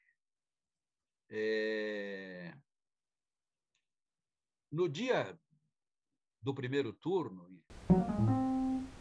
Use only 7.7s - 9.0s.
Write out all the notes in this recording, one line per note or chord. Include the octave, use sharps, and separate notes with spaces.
F#3
A#3
G#3
A2
C4